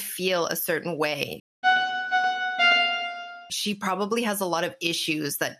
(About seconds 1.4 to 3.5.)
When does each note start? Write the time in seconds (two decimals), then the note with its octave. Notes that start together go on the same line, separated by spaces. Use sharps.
1.64 F#5
2.12 F#5
2.59 F5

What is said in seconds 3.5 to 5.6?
She probably has a lot of issues that,